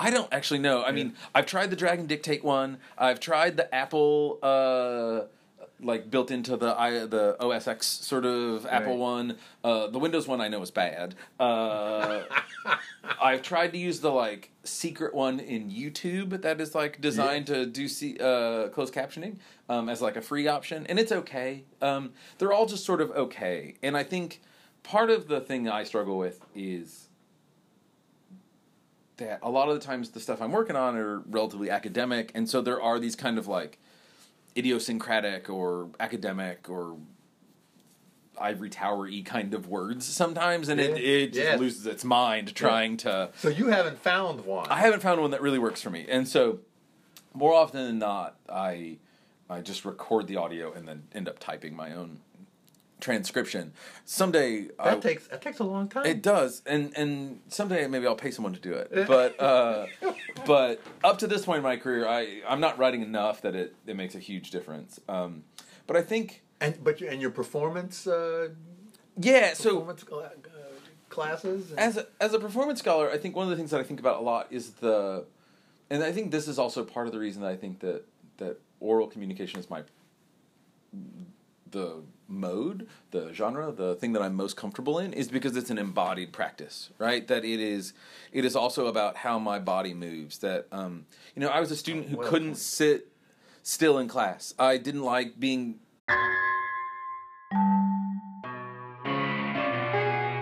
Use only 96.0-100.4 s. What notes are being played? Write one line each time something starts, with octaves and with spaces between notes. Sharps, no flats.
C6 G#6 A6 B6
G3 A5
B2
C#2 C#3 F3 C#5 B5
G3 C#4 F4 D5
B2
G#4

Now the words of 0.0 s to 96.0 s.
I don't actually know. I mean, I've tried the Dragon Dictate one. I've tried the Apple, uh, like built into the i the OS X sort of Apple Right. one. Uh, the Windows one I know is bad. Uh, I've tried to use the like secret one in YouTube that is like designed to do see, uh, closed captioning um, as like a free option, and it's okay. Um, they're all just sort of okay, and I think part of the thing I struggle with is that a lot of the times the stuff I'm working on are relatively academic, and so there are these kind of like idiosyncratic or academic or ivory tower y kind of words sometimes, and it, Yeah. it just Yes. loses its mind trying to. So you haven't found one. I haven't found one that really works for me, and so more often than not, I I just record the audio and then end up typing my own transcription. Someday that I, takes that takes a long time. it does, and and someday maybe I'll pay someone to do it. But uh, but up to this point in my career, I I'm not writing enough that it it makes a huge difference. Um, but I think and but and your performance uh, yeah. So uh, classes. as a, as a performance scholar, I think one of the things that I think about a lot is the, and I think this is also part of the reason that I think that that oral communication is my the mode, the genre, the thing that I'm most comfortable in is because it's an embodied practice, right? That it is it is also about how my body moves. That um, you know, I was a student who couldn't sit still in class. I didn't like being